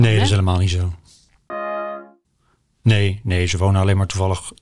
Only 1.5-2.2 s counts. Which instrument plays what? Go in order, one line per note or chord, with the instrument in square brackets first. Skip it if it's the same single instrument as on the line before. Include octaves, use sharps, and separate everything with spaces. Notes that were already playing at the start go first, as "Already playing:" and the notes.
Already playing: [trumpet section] G#3 C#4 F4 D#5